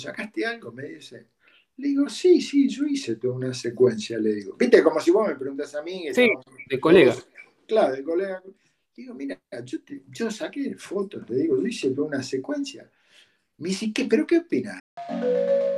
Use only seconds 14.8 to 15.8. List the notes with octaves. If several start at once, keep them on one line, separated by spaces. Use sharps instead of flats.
F5
F#3 A#3 C#4 D#5
B4
C#5
C#5
D#5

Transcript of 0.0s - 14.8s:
¿Sacaste algo? Me dice. Le digo, sí, sí, yo hice toda una secuencia, le digo. Viste, como si vos me preguntas a mí. Sí, de colega. Claro, de colega. Digo, mira, yo, yo saqué fotos, te digo, yo hice toda una secuencia. Me dice, ¿qué? ¿Pero qué opinas?